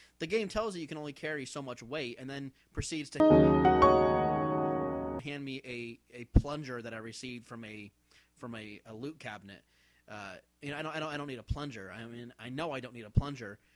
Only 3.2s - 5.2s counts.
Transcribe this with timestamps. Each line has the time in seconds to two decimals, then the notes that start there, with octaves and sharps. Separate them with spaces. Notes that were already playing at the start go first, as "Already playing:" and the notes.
Already playing: D#4 D#5
3.30 D#2 C#3 F#3 C#4
3.64 F#4 F#5
3.82 C#5 C#6